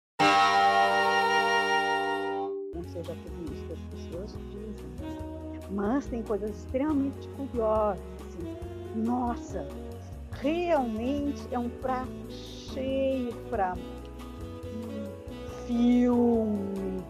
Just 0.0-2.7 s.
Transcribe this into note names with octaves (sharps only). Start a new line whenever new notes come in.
G2 A#4